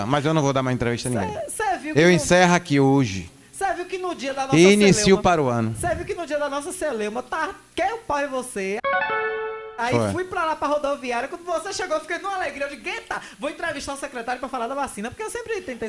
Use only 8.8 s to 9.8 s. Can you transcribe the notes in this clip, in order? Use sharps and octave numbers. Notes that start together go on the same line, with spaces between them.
C#5
F#5
A5
A4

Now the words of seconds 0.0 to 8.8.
disso. Mas eu não vou dar mais entrevista a ninguém. Cê viu Eu no- encerro aqui hoje. Você viu que no dia da nossa E inicio para o ano. Você viu que no dia da nossa celeuma, tá, quer o pai você.